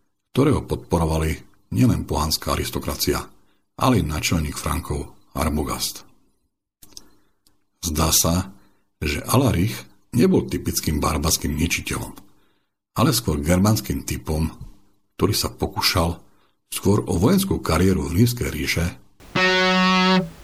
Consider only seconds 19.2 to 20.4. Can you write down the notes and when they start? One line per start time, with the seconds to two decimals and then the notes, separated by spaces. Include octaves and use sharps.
19.36 F#3